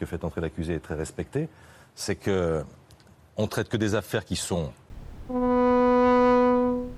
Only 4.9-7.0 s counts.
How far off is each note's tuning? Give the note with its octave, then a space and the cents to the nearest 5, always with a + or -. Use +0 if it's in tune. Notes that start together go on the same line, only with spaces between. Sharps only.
B3 +5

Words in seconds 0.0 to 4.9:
fait entrer l'accusé est très respecté, c'est que on traite que des affaires qui sont